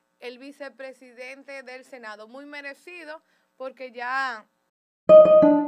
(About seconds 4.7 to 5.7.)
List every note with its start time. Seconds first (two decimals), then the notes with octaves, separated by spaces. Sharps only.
5.09 D#5
5.25 D#5
5.42 D4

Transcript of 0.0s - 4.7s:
el vicepresidente del Senado. Muy merecido porque ya